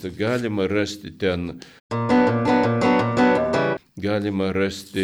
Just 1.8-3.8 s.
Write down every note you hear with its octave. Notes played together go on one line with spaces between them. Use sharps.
A#2
F#3 B3 D4
A#2
F#3 B3 D4
A#2
F#3 B3 D4
A#2
F#3 B3 D4
D#2
C#3 E3 G3